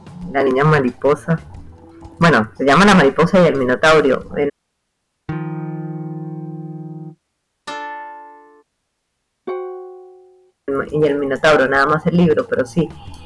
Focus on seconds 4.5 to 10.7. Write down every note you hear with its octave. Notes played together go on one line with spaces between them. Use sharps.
D#3 F3
D4 F4 A4
F#4 C5 F#5 G5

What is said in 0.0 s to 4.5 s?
la niña mariposa. Bueno, se llama La mariposa y el minotauro,